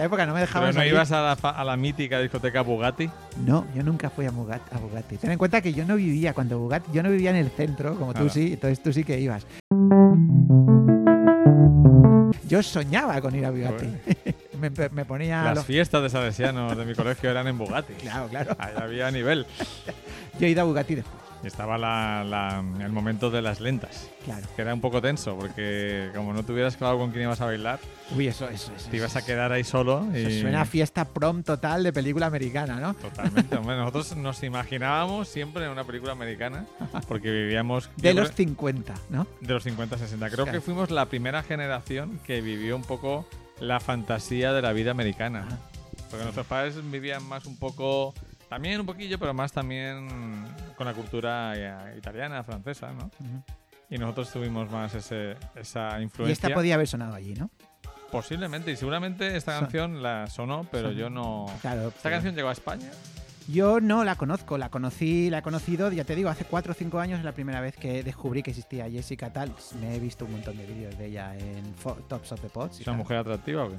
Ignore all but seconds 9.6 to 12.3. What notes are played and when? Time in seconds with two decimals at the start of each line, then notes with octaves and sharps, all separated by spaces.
9.71 G3
9.91 G3
10.10 E3
10.29 C3
10.50 C3
10.68 A3
10.88 E4
11.07 E4
11.27 E4
11.46 D3
11.65 D2
11.85 C3
12.05 A3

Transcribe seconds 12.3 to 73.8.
Yo soñaba con ir a Bugatti. me, me ponía Las los- fiestas de salesianos de mi colegio eran en Bugatti. Claro, claro. Ahí había nivel. Yo he ido a Bugatti después. Estaba la- la- el momento de las lentas, Claro. que era un poco tenso, porque como no tuvieras claro con quién ibas a bailar, Uy, eso, eso, eso. te ibas a quedar ahí solo. Y... eso suena a fiesta prom total de película americana, ¿no? Totalmente. Hombre, nosotros nos imaginábamos siempre en una película americana, porque vivíamos... De los creo- 50, ¿no? de los 50-60. Creo Claro. que fuimos la primera generación que vivió un poco la fantasía de la vida americana. Porque nuestros padres vivían más un poco, también un poquillo, pero más también con la cultura eh, italiana, francesa, ¿no? Y nosotros tuvimos más ese, esa Y influencia. esta podía haber sonado allí, ¿no? Posiblemente, y seguramente esta canción la sonó, pero yo no... Claro. ¿Esta canción llegó a España? Yo no la conozco, la conocí, la he conocido, ya te digo, hace 4 o 5 años es la primera vez que descubrí que existía Jessica Tal. Me he visto un montón de vídeos de ella en Fo- Tops of the Pots. ¿Es una mujer atractiva o qué?